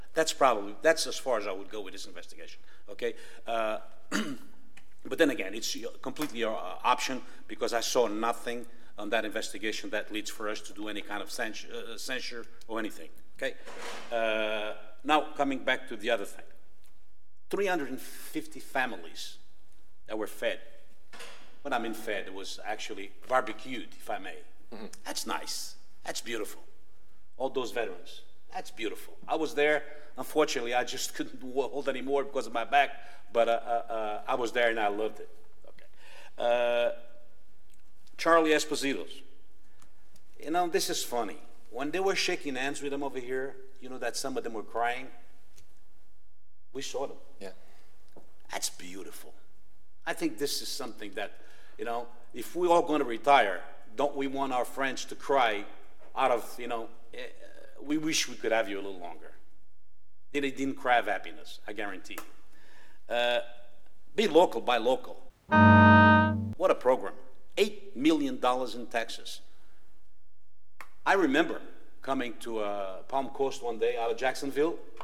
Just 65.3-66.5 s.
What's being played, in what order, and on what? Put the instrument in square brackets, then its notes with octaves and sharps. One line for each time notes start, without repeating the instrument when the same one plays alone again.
[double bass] G2 A3 [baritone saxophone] D#4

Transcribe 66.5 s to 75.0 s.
What a program. $8 million in Texas. I remember coming to uh, Palm Coast one day out of Jacksonville,